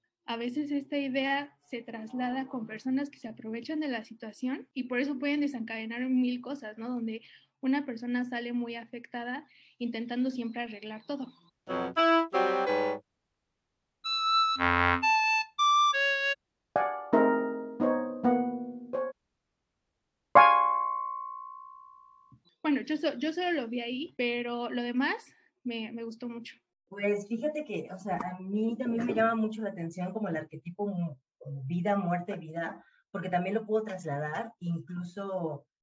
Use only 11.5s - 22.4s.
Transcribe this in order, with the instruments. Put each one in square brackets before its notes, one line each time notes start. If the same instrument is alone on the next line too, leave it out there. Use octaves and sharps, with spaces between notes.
[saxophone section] F2 B2 F#3
E4
F#3 G3 C4 F#4 G4
G#2 G3 B4 C#5
[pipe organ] E6
F2
A5
D6
C#5
[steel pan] D5 F5 F#5 G#5
A3 C4 D#4 G#4 A#4 E5
B3 D#4 C5 C#5
A#3 B3 F#5
C5 C#5
[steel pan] D5 F5 G#5 [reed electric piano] C6 C#6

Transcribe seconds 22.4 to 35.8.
Bueno, yo, yo solo lo vi ahí, pero lo demás me, me gustó mucho. Pues fíjate que, o sea, a mí también me llama mucho la atención como el arquetipo vida, muerte, vida, porque también lo puedo trasladar incluso